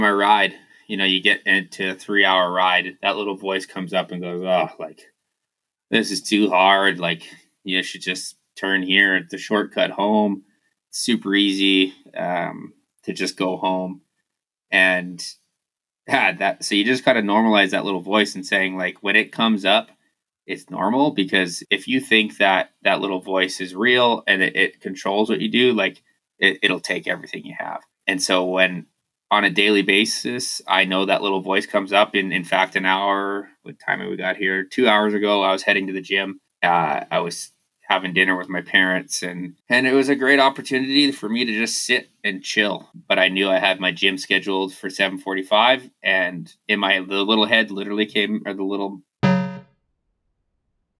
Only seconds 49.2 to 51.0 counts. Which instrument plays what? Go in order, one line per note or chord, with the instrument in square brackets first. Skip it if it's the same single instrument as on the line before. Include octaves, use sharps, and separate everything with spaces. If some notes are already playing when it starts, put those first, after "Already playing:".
[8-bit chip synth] C#3 F#3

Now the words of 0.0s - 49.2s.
I ride, you know, you get into a three hour ride, that little voice comes up and goes, "Oh, like this is too hard. Like you should just turn here at the shortcut home. It's super easy um, to just go home." And had that so you just got to normalize that little voice and saying like when it comes up it's normal because if you think that that little voice is real and it, it controls what you do like it, it'll take everything you have. And so when on a daily basis i know that little voice comes up. In in fact an hour what time we got here? Two hours ago i was heading to the gym. Uh, i was having dinner with my parents and and it was a great opportunity for me to just sit and chill. But i knew i had my gym scheduled for 7:45 and in my the little head literally came or the little